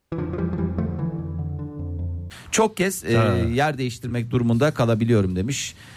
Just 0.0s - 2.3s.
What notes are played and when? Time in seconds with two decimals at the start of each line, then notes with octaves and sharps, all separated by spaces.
0.12 E3
0.18 F2 D3 F3
0.33 F3
0.38 F2 E3 G3
0.53 F3
0.58 F2 E3 G3
0.78 D3 F3 A3
0.98 D3 E3
1.19 F2
1.39 D3
1.59 D3
1.79 F2
1.99 F2